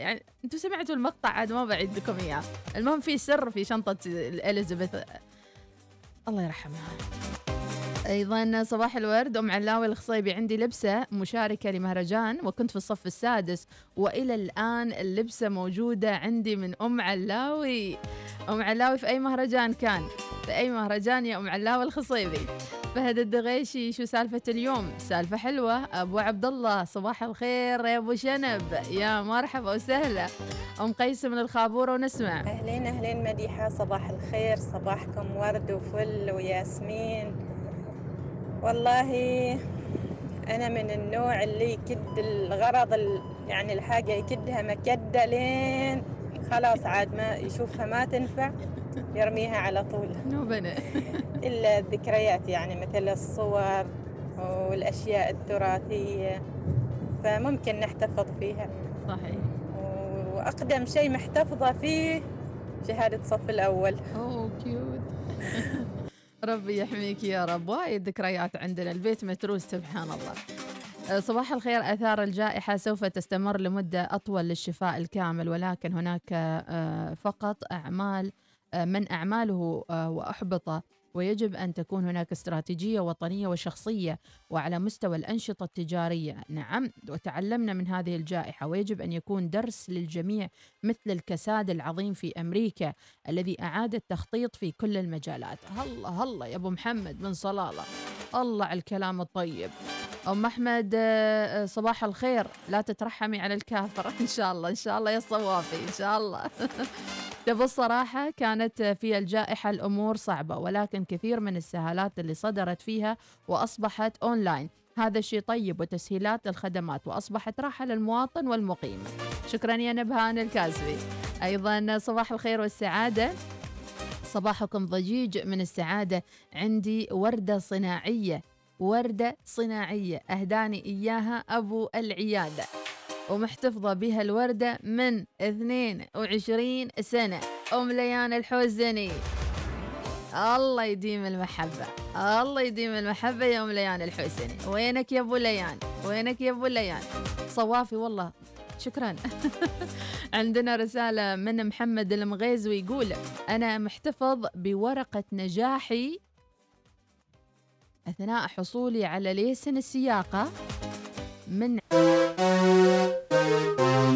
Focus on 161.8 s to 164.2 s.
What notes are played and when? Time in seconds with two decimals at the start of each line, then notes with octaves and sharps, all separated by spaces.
161.91 E3 E4 C5
162.37 F#3 F#4 C#5
162.84 C5
163.31 D#3 D#4 C5
163.47 A4
163.62 G#4
163.78 C3 C4 F#4
163.93 G#4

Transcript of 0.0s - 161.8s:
يعني أنتم سمعتوا المقطع؟ عاد ما بعيد لكم إياه. المهم في سر في شنطة إليزابيث. الله يرحمها. أيضا صباح الورد أم علاوي الخصيبي عندي لبسة مشاركة لمهرجان وكنت في الصف السادس وإلى الآن اللبسة موجودة عندي من أم علاوي. أم علاوي في أي مهرجان كان؟ في أي مهرجان يا أم علاوي الخصيبي؟ فهد الدغيشي شو سالفة اليوم؟ سالفة حلوة. أبو عبد الله صباح الخير يا أبو شنب. يا مرحبا وسهلا. أم قيس من الخابورة ونسمع. أهلين أهلين مديحة صباح الخير صباحكم ورد وفل وياسمين. والله أنا من النوع اللي يكد الغرض ال- يعني الحاجة يكدها مكدة لين خلاص عاد ما يشوفها ما تنفع يرميها على طول. نوبنا إلا الذكريات يعني مثل الصور والأشياء التراثية فممكن نحتفظ فيها. صحيح. وأقدم شيء محتفظة فيه شهادة صف الأول. أوه كيوت ربي يحميك يا رب. وايد ذكريات عندنا. البيت متروس سبحان الله. أه، صباح الخير أثار الجائحة سوف تستمر لمدة أطول للشفاء الكامل ولكن هناك أه، فقط أعمال أه، من أعماله أه، وأحبط ويجب أن تكون هناك استراتيجية وطنية وشخصية وعلى مستوى الأنشطة التجارية. نعم وتعلمنا من هذه الجائحة. ويجب أن يكون درس للجميع مثل الكساد العظيم في أمريكا الذي أعاد التخطيط في كل المجالات. هلا هلا يا أبو محمد من صلالة. الله على الكلام الطيب. أم أحمد آه، آه، صباح الخير. لا تترحمي على الكافر. إن شاء الله إن شاء الله يا الصوافي إن شاء الله. تبى الصراحة كانت في الجائحة الأمور صعبة ولكن كثير من السهالات اللي صدرت فيها وأصبحت أونلاين. هذا الشيء طيب وتسهيلات للخدمات وأصبحت راحة للمواطن والمقيم. شكرا يا نبهان الكاسبي أيضا صباح الخير والسعادة. صباحكم ضجيج من السعادة. عندي وردة صناعية. وردة صناعية. أهداني إياها أبو العيادة. ومحتفظة بها الوردة من 22 سنة. أم ليان الحوزني الله يديم المحبة. الله يديم المحبة يا أم ليان الحوزني وينك يا أبو ليان؟ وينك يا أبو ليان؟ صوافي والله. شكرا. عندنا رسالة من محمد المغيزوي يقول أنا محتفظ بورقة نجاحي أثناء حصولي على ليسن السياقة من